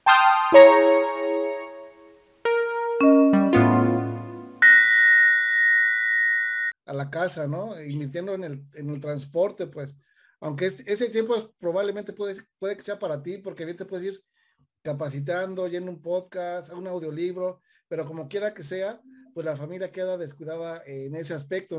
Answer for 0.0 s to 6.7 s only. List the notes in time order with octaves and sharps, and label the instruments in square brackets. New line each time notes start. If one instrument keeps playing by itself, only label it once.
[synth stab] G5 A5 C6 D#6 F6 G6
E4 G#4 C#5 A#5 C#7
[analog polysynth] A#4
[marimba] C#4 D#5
[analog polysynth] G3
A2 B3 F4
[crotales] F#6 A#6 B6